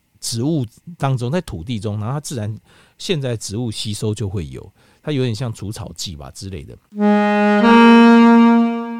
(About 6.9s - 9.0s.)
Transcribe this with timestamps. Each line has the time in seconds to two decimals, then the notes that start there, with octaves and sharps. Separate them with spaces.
6.95 G#3
7.61 A#3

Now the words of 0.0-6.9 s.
植物当中，在土地中，然后它自然现在植物吸收就会有，它有点像除草剂吧之类的。